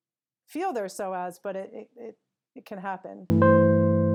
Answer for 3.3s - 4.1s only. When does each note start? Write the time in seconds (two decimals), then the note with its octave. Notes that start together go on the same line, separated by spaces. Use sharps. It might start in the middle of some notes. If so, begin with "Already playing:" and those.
Already playing: G2 E3 A3
3.42 C5